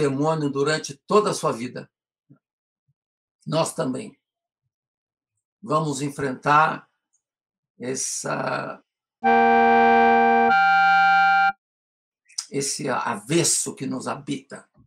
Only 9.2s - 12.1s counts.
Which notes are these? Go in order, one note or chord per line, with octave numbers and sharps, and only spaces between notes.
A#3 G5
G5 F6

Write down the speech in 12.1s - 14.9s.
esse avesso que nos habita,